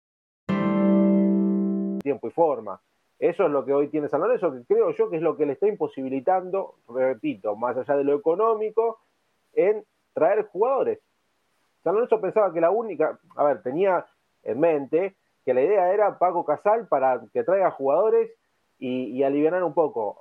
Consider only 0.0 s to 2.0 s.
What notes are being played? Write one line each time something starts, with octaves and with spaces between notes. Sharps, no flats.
G3 A3 D4 E4 C5